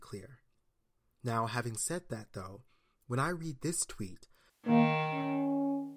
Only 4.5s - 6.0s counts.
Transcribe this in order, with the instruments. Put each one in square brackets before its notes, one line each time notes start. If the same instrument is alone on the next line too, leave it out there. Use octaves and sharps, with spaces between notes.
[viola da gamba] D#3 [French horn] A#3
[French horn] C#4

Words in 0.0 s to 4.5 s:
clear. Now, having said that though, when I read this tweet,